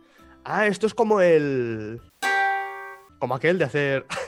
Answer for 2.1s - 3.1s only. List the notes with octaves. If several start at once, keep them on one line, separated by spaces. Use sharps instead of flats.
G4 A#4 C#5 G5